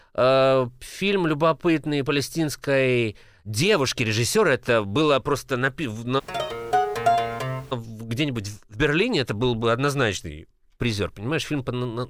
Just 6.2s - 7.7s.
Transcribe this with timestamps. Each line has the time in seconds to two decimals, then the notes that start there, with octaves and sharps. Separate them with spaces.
6.28 F#3
6.34 F5
6.40 D#5
6.50 A#2
6.73 G#3 F#5
6.96 A#2
7.06 F5
7.18 A#2
7.40 C3